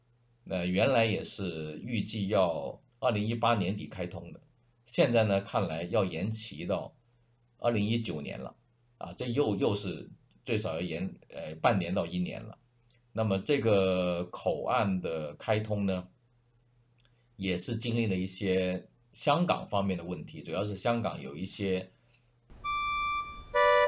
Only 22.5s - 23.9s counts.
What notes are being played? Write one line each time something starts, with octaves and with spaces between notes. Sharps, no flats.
D6
B4 D5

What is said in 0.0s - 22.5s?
那原来也是预计要二零一八年底开通的，现在呢看来要延期到二零一九年了，啊，这又又是最少要延呃半年到一年了。那么这个口岸的开通呢？也是经历了一些香港方面的问题，主要是香港有一些